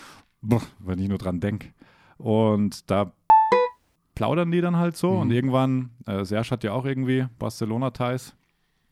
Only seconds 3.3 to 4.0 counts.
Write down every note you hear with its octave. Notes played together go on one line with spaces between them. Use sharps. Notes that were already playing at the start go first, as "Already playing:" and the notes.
Already playing: A5
B4